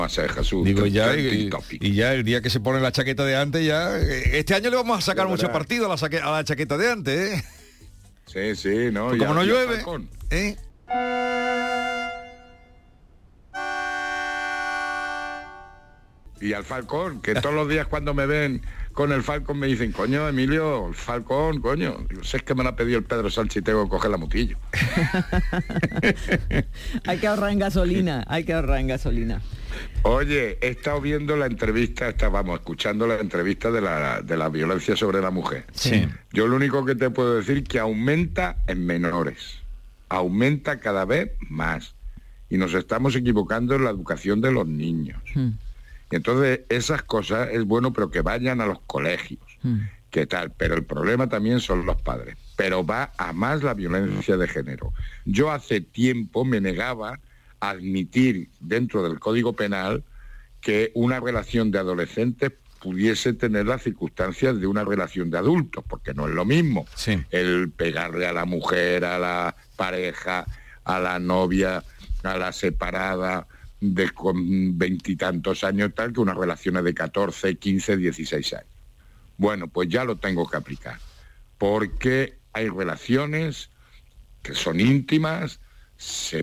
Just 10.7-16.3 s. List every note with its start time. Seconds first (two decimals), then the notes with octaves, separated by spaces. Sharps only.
10.90 B3 F5 F#5
13.55 D4 F#4 G5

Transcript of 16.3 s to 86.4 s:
Y al Falcón, que todos los días cuando me ven con el Falcón me dicen, coño, Emilio, el Falcón, coño. Digo, sé que me lo ha pedido el Pedro Sánchez y tengo que coger la motillo. Hay que ahorrar en gasolina, hay que ahorrar en gasolina. Oye, he estado viendo la entrevista, estábamos escuchando la entrevista de la, de la violencia sobre la mujer. Sí. Yo lo único que te puedo decir que aumenta en menores, aumenta cada vez más. Y nos estamos equivocando en la educación de los niños. Mm, Y entonces esas cosas es bueno, pero que vayan a los colegios. mm. ¿Qué tal? Pero el problema también son los padres. Pero va a más la violencia de género. Yo hace tiempo me negaba a admitir dentro del Código Penal que una relación de adolescentes pudiese tener las circunstancias de una relación de adultos, porque no es lo mismo Sí. el pegarle a la mujer, a la pareja, a la novia, a la separada de con veintitantos años tal que unas relaciones de 14, 15, 16 años. Bueno, pues ya lo tengo que aplicar, porque hay relaciones que son íntimas, se